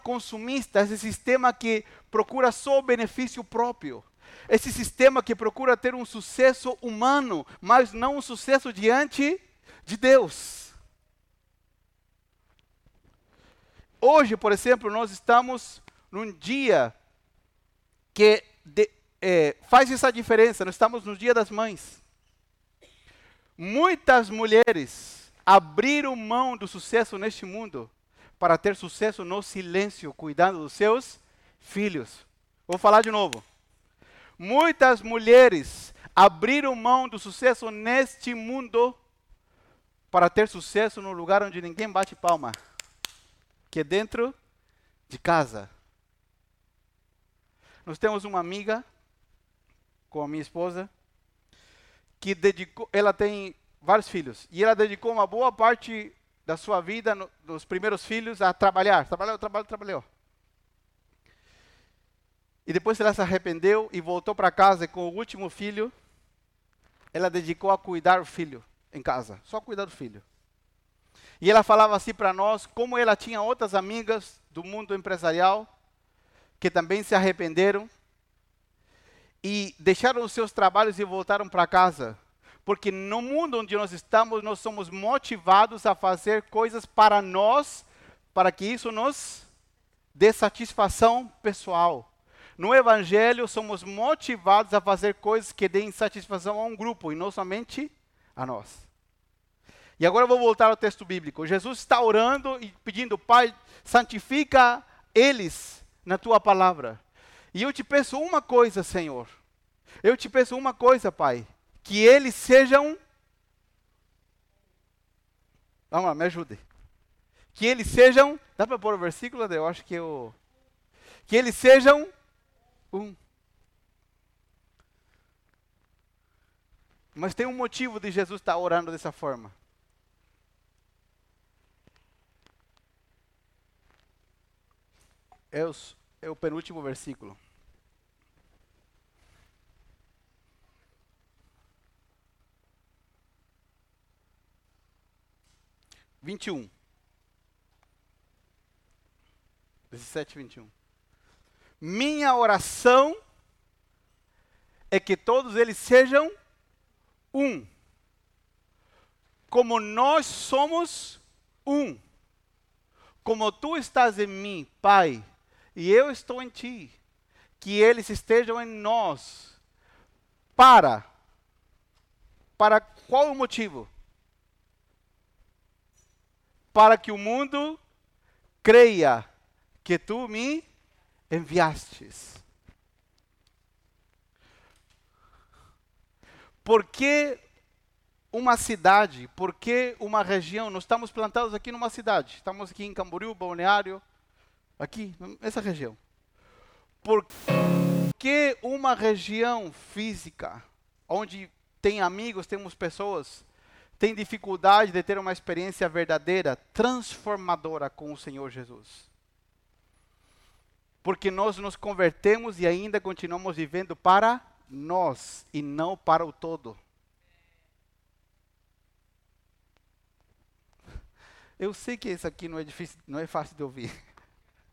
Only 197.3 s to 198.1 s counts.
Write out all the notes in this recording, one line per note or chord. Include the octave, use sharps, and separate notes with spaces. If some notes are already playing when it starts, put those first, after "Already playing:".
C#3 F3 C5 C#5 D#5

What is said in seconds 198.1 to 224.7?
que uma região física, onde tem amigos, temos pessoas, tem dificuldade de ter uma experiência verdadeira, transformadora com o Senhor Jesus? Porque nós nos convertemos e ainda continuamos vivendo para nós e não para o todo. Eu sei que isso aqui não é difícil, não é fácil de ouvir.